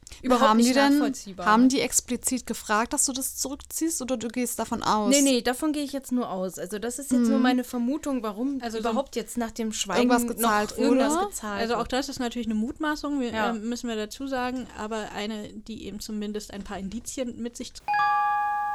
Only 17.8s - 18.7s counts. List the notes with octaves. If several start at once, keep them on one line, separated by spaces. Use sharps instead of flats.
G#5
G#6
D6